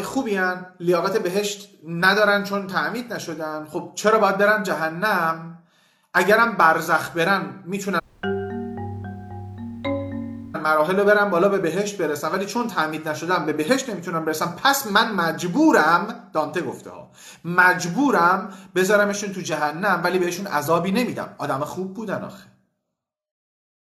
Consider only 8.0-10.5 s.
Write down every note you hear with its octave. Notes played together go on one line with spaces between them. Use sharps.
G2 G3 G4
A#3
G2
G3
G2
A#3
G2 C#4 C#5
A#3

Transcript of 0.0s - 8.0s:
خوبی هن لیاقت بهشت ندارن چون تعمید نشدن. خب چرا باید برن جهنم؟ اگرم برزخ برن می‌تونن